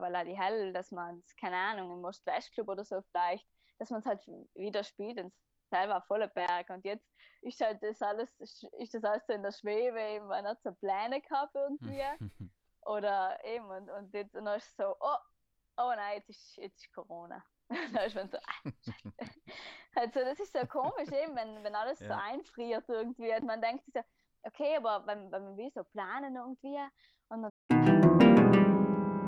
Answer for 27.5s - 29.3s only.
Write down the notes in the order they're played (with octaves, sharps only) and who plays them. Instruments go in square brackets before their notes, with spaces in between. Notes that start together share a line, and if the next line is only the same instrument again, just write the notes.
[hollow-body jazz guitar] B2 [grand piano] D#3
[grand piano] E3 [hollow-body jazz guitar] G3
[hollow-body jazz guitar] E2 [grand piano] F3
[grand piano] G3 [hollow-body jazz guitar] A#3
[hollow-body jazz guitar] B2 [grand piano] G#3
[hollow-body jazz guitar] G3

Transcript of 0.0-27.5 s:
weil auch die Hell, dass man es, keine Ahnung, im Ost-West-Club oder so vielleicht, dass man es halt wieder spielt und selber voller Berg. Und jetzt ist halt das alles, ist das alles so in der Schwebe, eben, weil er so Pläne gehabt irgendwie. oder eben, und, und jetzt und dann ist so, oh, oh nein, jetzt ist, jetzt ist Corona. da ist man so, ah, also das ist so komisch eben, wenn, wenn alles ja. so einfriert irgendwie und man denkt sich so, okay, aber wenn, wenn man will so planen irgendwie und dann